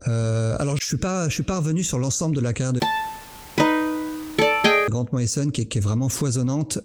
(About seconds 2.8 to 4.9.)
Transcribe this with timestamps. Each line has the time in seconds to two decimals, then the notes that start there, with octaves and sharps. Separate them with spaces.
2.82 A5
3.58 D#4 B4
4.38 A4 D5
4.64 G#4 D#5 G5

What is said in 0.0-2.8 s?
Euh, alors je suis pas, je suis pas revenu sur l'ensemble de la carrière de